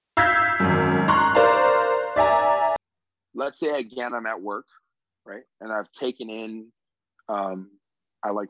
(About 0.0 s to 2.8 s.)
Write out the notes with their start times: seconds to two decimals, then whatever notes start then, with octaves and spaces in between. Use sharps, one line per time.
0.17 F5 E6 G6 G#6 B6
0.60 G#1 F#2
1.08 A#5 C6 C#6 F#6
1.35 A#4 C5 D5 F5 A#5
2.16 D5 E5 G#5 A#5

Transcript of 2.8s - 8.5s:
Let's say again I'm at work, right, and I've taken in. Um, I like